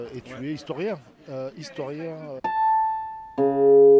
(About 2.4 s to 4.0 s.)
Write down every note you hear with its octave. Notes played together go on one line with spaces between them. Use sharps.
A5
C#3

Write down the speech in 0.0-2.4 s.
étudié, historien. historien